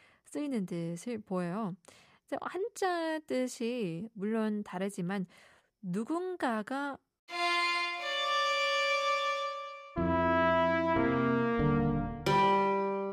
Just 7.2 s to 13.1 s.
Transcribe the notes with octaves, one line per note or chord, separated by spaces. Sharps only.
F4 F5
C#5 D5
F2 E4
C3 A#3
D#1 D3
G3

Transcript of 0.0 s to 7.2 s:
쓰이는 뜻을 보여요. 한자 뜻이 물론 다르지만 누군가가